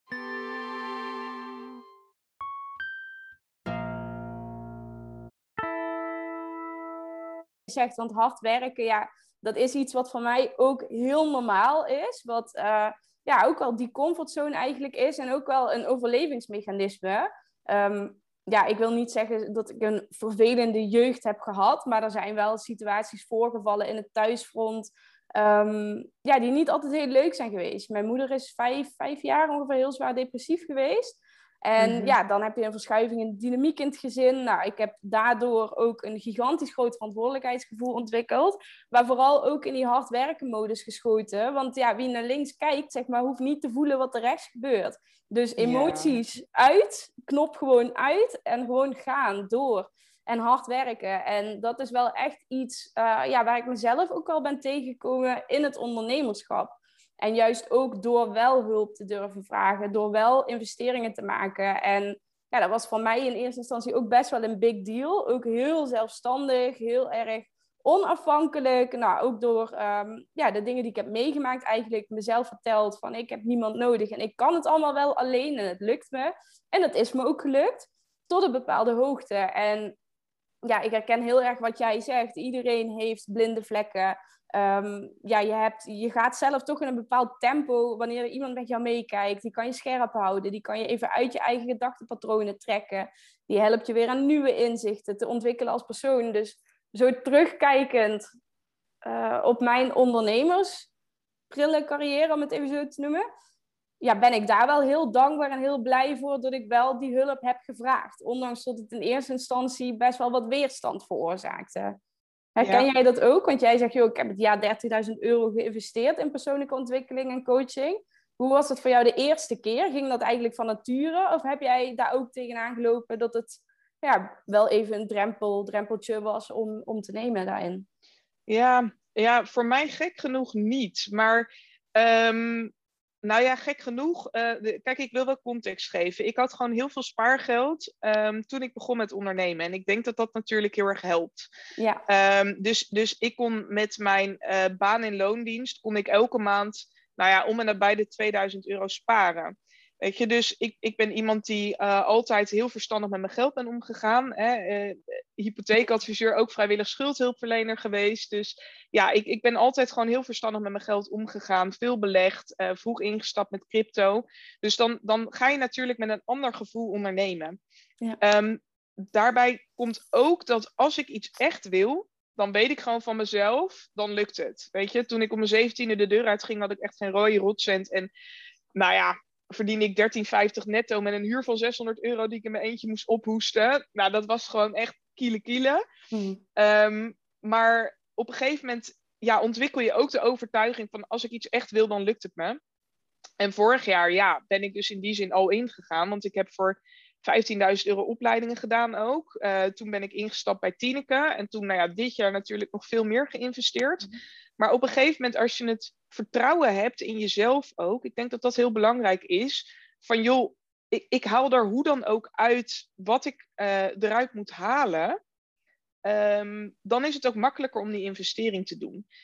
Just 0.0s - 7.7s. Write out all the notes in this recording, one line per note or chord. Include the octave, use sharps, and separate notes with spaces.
B3 G4 A4 C6 A6
C#6
G6
A#1 A#3 A#4 F5
E4 A4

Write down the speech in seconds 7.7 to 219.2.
zegt. Want hard werken, ja, dat is iets wat voor mij ook heel normaal is. Wat uh, ja, ook wel die comfortzone eigenlijk is en ook wel een overlevingsmechanisme. Um, ja, ik wil niet zeggen dat ik een vervelende jeugd heb gehad, maar er zijn wel situaties voorgevallen in het thuisfront Ehm, ja, die niet altijd heel leuk zijn geweest. Mijn moeder is vijf, vijf jaar ongeveer heel zwaar depressief geweest. En mhm. ja, dan heb je een verschuiving in de dynamiek in het gezin. Nou, ik heb daardoor ook een gigantisch groot verantwoordelijkheidsgevoel ontwikkeld. Maar vooral ook in die hard werken modus geschoten. Want ja, wie naar links kijkt, zeg maar, hoeft niet te voelen wat er rechts gebeurt. Dus emoties uit, knop gewoon uit en gewoon gaan door en hard werken. En dat is wel echt iets uh, ja, waar ik mezelf ook al ben tegengekomen in het ondernemerschap. En juist ook door wel hulp te durven vragen, door wel investeringen te maken. En ja, dat was voor mij in eerste instantie ook best wel een big deal. Ook heel zelfstandig, heel erg onafhankelijk. Nou, ook door um, ja, de dingen die ik heb meegemaakt, eigenlijk mezelf verteld van ik heb niemand nodig en ik kan het allemaal wel alleen en het lukt me. En dat is me ook gelukt tot een bepaalde hoogte. En ja, ik herken heel erg wat jij zegt. Iedereen heeft blinde vlekken. Um, ja, je, hebt, je gaat zelf toch in een bepaald tempo wanneer iemand met jou meekijkt. Die kan je scherp houden. Die kan je even uit je eigen gedachtenpatronen trekken. Die helpt je weer aan nieuwe inzichten te ontwikkelen als persoon. Dus zo terugkijkend uh, op mijn ondernemersbrillencarrière, om het even zo te noemen ja, ben ik daar wel heel dankbaar en heel blij voor dat ik wel die hulp heb gevraagd. Ondanks dat het in eerste instantie best wel wat weerstand veroorzaakte. Herken jij dat ook? Want jij zegt, joh, ik heb het jaar 30.000 euro geïnvesteerd in persoonlijke ontwikkeling en coaching. Hoe was het voor jou de eerste keer? Ging dat eigenlijk van nature? Of heb jij daar ook tegenaan gelopen dat het ja, wel even een drempel, drempeltje was om, om te nemen daarin? Ja, ja, voor mij gek genoeg niet. Maar um, nou ja, gek genoeg. Uh, kijk, ik wil wel context geven. Ik had gewoon heel veel spaargeld um, toen ik begon met ondernemen. En ik denk dat dat natuurlijk heel erg helpt. Ja. Um, dus, dus ik kon met mijn uh, baan in loondienst, kon ik elke maand, nou ja, om en nabij de 2000 euro sparen. Weet je, dus ik, ik ben iemand die uh, altijd heel verstandig met mijn geld ben omgegaan. Hè. hypotheekadviseur, ook vrijwillig schuldhulpverlener geweest. Dus ja, ik, ik ben altijd gewoon heel verstandig met mijn geld omgegaan. Veel belegd, uh, vroeg ingestapt met crypto. Dus dan, dan ga je natuurlijk met een ander gevoel ondernemen. Ja. Ehm, daarbij komt ook dat als ik iets echt wil, dan weet ik gewoon van mezelf, dan lukt het. Weet je, toen ik om mijn zeventiende de deur uitging, had ik echt geen rode rotcent. En nou ja, verdiende ik 13,50 netto met een huur van 600 euro die ik in mijn eentje moest ophoesten. Nou, dat was gewoon echt kiele kiele. Hmm. Ehm, maar op een gegeven moment ja, ontwikkel je ook de overtuiging van als ik iets echt wil, dan lukt het me. En vorig jaar ja, ben ik dus in die zin al ingegaan, want ik heb voor 15.000 euro opleidingen gedaan ook. Uh, toen ben ik ingestapt bij Tineke en toen nou ja, dit jaar natuurlijk nog veel meer geïnvesteerd. Hmm. Maar op een gegeven moment, als je het vertrouwen hebt in jezelf ook, ik denk dat dat heel belangrijk is. Van joh, ik, ik haal er hoe dan ook uit wat ik uh, eruit moet halen. Um, dan is het ook makkelijker om die investering te doen.